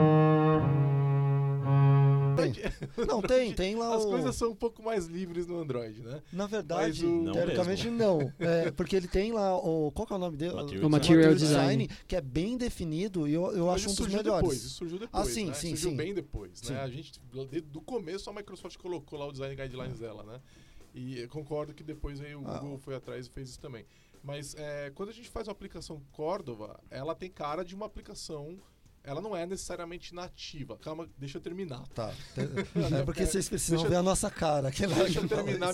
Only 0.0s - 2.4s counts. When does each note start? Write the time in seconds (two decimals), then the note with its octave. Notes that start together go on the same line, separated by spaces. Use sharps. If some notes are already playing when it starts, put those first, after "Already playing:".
Already playing: D#3
0.60 C#3
1.62 C#3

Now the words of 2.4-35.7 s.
Android- Não, tem, tem lá As o... coisas são um pouco mais livres no Android, né? Na verdade, o- Não teoricamente não. É, porque ele tem lá o. Qual que é o nome dele? Material O Material Design. que é bem definido e eu, eu Mas acho um dos surgiu melhores. Depois, isso surgiu depois, Ah, sim, né? sim, surgiu sim. bem depois, Sim. né? A gente, desde do começo, a Microsoft colocou lá o design guidelines dela, né? E concordo que depois aí o Ah. Google foi atrás e fez isso também. Mas é, quando a gente faz uma aplicação Cordova, ela tem cara de uma aplicação... Ela não é necessariamente nativa. Calma, deixa eu terminar. Tá. É porque vocês precisam Deixa ver a nossa cara. Que lá Deixa eu fala terminar isso.